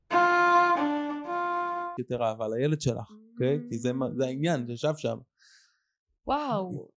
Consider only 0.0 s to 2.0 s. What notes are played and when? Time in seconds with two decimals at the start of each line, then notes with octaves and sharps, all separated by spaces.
0.11 F4
0.78 D4
1.27 F4